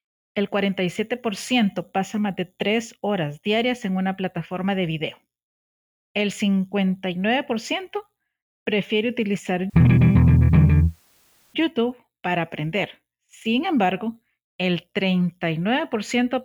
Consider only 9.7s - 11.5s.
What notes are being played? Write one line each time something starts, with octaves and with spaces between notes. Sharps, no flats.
E2 B2 E3
A#3
E3 G3
E3 G3
E2 B2 E3
D3
E3
E2 D3 E3 G3
D3